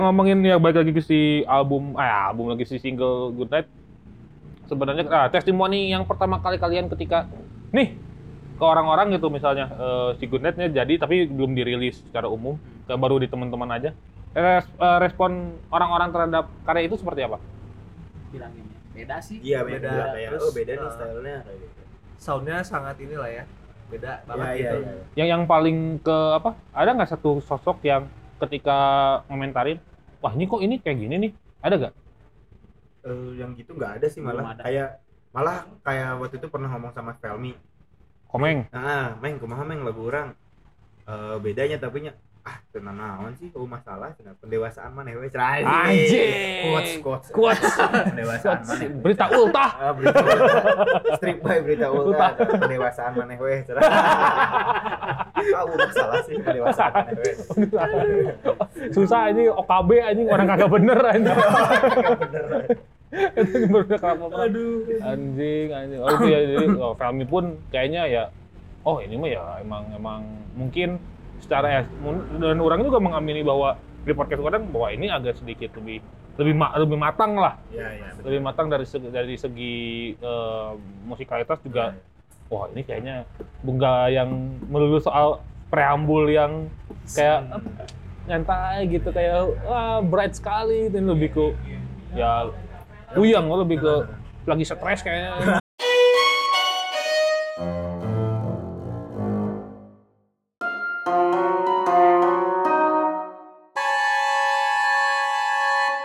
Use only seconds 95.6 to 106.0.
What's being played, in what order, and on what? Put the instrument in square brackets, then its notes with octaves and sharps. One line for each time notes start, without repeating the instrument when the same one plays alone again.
[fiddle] B4
C#6
F#5
D#5
[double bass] F2
A2
F1
A#1
G#1
[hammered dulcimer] F5
F3
F#3
B5
F3
F#3
D#4
[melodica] C#5 G#5 A5 B5